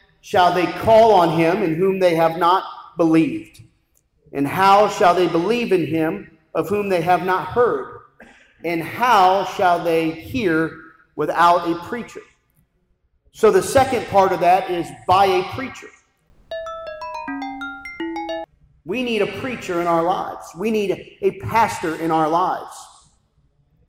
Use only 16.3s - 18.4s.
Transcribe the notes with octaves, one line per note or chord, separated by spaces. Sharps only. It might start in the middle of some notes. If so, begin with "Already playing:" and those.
E5
E6
D#5
B5
A#5
C#4
G5
F6
C7
E4
G#5
E5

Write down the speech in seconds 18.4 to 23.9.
We need a preacher in our lives. We need a pastor in our lives.